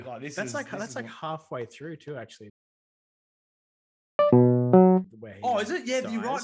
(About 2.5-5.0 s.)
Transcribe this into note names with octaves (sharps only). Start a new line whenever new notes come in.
D5
B2
F#3